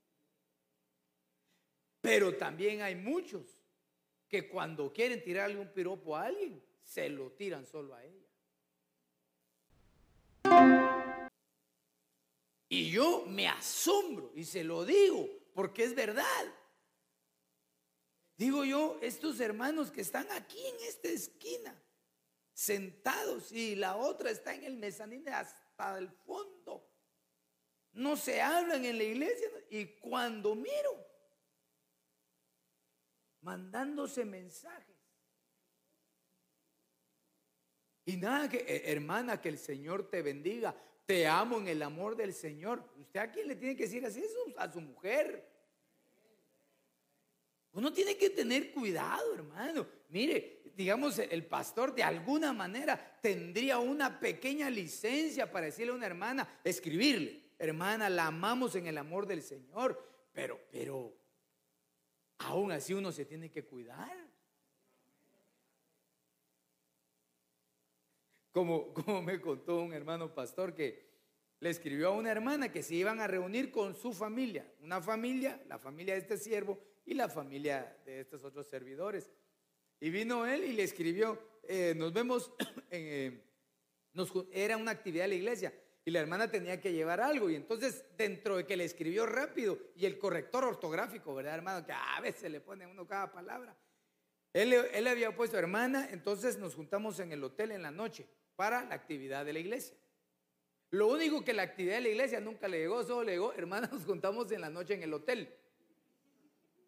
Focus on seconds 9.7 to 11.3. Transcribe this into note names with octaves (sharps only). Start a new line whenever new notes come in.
G4
F4
C4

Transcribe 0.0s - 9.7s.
Pero también hay muchos que cuando quieren tirarle un piropo a alguien, se lo tiran solo a ella.